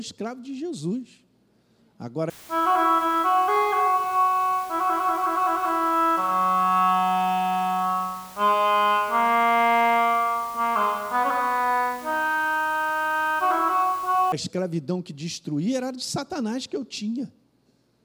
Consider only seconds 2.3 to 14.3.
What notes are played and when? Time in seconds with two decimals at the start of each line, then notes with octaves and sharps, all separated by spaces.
2.51 E4
2.66 F#4
2.75 E4
3.00 E4
3.24 F#4
3.48 G#4
3.73 F#4
3.98 F#4
4.70 E4
4.80 F#4
4.89 E4
4.99 F#4
5.09 E4
5.17 F#4
5.27 E4
5.36 F#4
5.46 E4
5.56 F#4
5.65 E4
6.17 F#3
8.38 G#3
9.11 A#3
10.57 A#3
10.76 G#3
11.12 B3
11.25 C#4
11.30 B3
12.04 D#4
13.41 F#4
13.51 E4
13.69 F#4
14.06 F#4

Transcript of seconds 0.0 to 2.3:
escravo de Jesus. Agora,